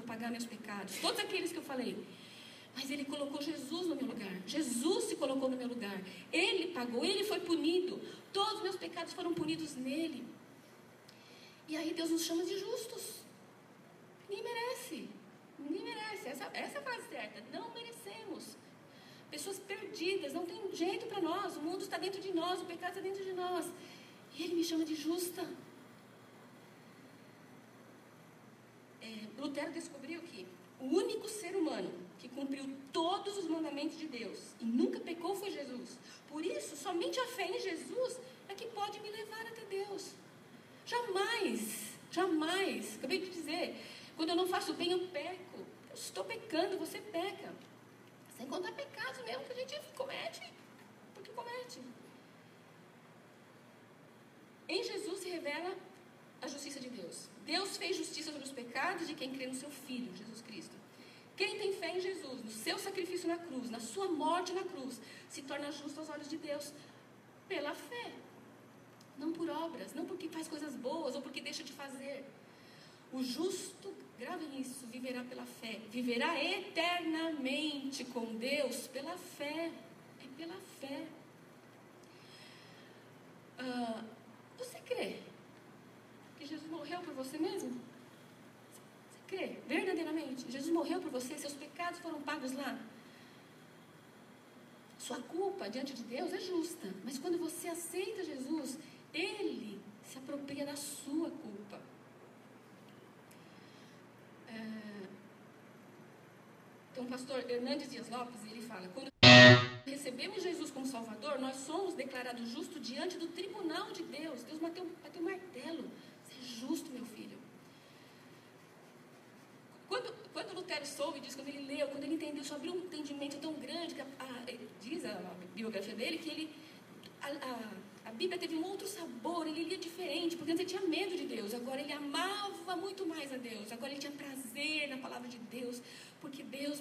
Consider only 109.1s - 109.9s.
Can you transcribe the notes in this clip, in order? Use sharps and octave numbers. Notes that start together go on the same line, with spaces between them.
B2